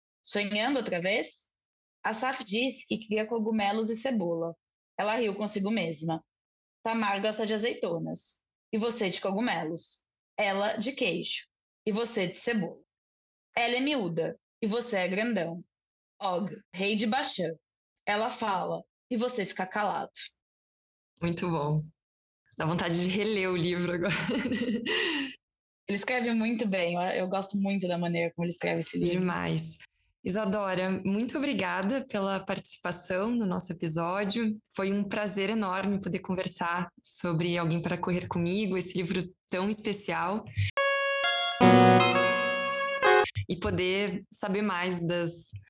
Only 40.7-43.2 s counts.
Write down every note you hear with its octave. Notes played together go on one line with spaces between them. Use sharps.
C#5
F5 G#6
A#2 F#3 B3
C6 D#6 E6
C#5
F#4 G#4 C5